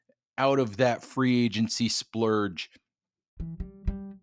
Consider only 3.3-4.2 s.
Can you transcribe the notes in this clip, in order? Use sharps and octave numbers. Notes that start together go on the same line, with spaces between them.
E3
G3
G3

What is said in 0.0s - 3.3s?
out of that free agency splurge.